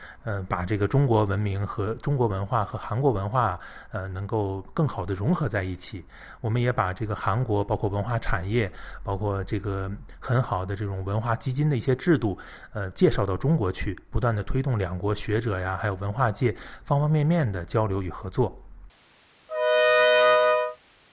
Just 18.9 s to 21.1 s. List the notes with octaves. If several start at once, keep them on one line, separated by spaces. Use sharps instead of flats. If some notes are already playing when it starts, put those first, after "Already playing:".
B4 D#5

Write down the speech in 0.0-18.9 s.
嗯，把这个中国文明和中国文化和韩国文化，呃，能够更好的融合在一起。我们也把这个韩国包括文化产业，包括这个很好的这种文化基金的一些制度，呃，介绍到中国去，不断的推动两国学者呀，还有文化界方方面面的交流与合作。